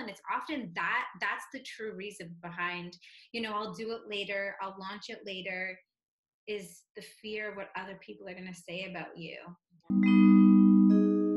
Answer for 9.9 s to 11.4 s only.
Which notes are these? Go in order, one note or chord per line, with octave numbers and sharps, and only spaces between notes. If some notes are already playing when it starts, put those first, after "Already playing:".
Already playing: G3 B3 D#4
G3 B3 D#4
D#4 G#4 D#5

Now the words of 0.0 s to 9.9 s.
and it's often that that's the true reason behind you know i'll do it later i'll launch it later is the fear of what other people are going to say about you